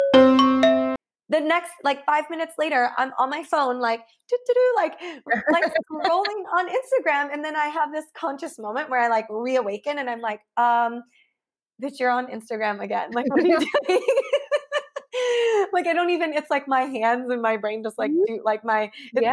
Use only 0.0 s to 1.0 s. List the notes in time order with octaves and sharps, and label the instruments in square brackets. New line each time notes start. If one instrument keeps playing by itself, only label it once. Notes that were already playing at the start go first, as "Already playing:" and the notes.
Already playing: [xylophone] C#5
[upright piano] C4 [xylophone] C5
[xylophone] C#6
E5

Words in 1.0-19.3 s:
the next like five minutes later, I'm on my phone, like, do like, like scrolling on Instagram. And then I have this conscious moment where I like reawaken and I'm like, um, bitch, you're on Instagram again. Like, what are you doing? like I don't even it's like my hands and my brain just like mm-hmm. do like my it's yeah.